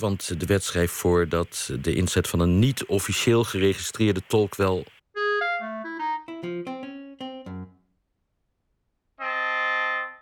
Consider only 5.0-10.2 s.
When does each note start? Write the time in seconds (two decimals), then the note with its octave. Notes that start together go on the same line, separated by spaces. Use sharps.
5.16 G#4
5.41 F5
5.62 A3
5.84 E4
5.99 D#4
6.28 E4
6.43 F3
6.67 C4
6.83 C#4
7.21 C4
7.46 F#2
9.21 C4 D#5 A5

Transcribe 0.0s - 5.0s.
Want de wet schrijft voor dat de inzet van een niet officieel geregistreerde tolk wel